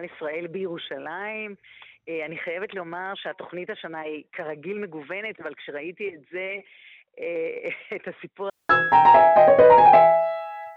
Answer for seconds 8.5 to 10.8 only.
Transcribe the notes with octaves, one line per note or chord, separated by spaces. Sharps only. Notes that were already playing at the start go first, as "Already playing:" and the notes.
E6 G#6
G5 A#5
A#5
E5 G#5
D#5 G5
C#5
B4 D#5
A#5
G#5
G5
E5 G#5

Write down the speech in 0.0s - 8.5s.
ישראל בירושלים. אה, אני חייבת לומר שהתוכנית השנה היא כרגיל מגוונת, אבל כשראיתי את זה, אה, את הסיפור